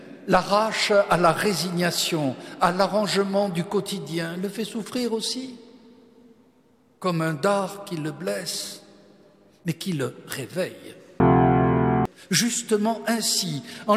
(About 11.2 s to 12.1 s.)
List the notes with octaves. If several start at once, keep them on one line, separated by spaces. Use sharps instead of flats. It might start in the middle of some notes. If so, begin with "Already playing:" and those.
Already playing: D2 C3 F3 A3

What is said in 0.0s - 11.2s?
l'arrache à la résignation, à l'arrangement du quotidien, le fait souffrir aussi, comme un dard qui le blesse, mais qui le réveille.